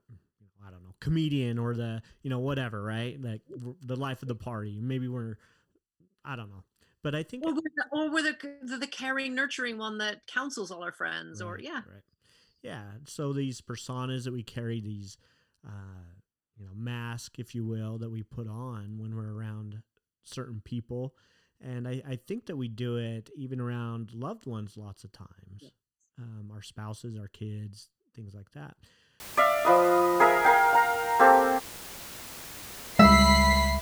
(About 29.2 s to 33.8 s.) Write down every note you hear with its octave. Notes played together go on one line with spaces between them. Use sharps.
D5 E5 F5
F3 B4 D#5
G#4 A#4 E5 F5
A#4 F5 G5
F5 A#5
A#3 C4 G4 A4
C#2 G3 G#3 E5 B5 B6 C7